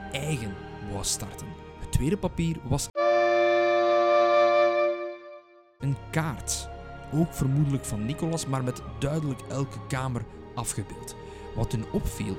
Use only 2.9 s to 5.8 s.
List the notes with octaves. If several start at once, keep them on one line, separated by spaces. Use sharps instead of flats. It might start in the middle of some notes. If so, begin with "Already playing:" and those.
F4 D5